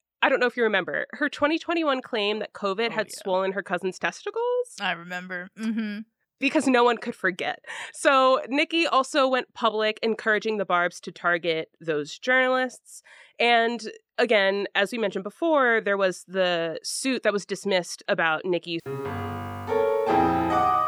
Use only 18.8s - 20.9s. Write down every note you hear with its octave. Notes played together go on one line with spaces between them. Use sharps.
C#3
G1
A4 A#4 C#5
D#1 F2 E4 G#4 G5 A5
D#5 F#5 D6 D#6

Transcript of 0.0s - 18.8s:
I don't know if you remember her 2021 claim that COVID had swollen her cousin's testicles. I remember. Mm-hmm. Because no one could forget. So, Nicki also went public encouraging the Barbs to target those journalists. And again, as we mentioned before, there was the suit that was dismissed about Nicki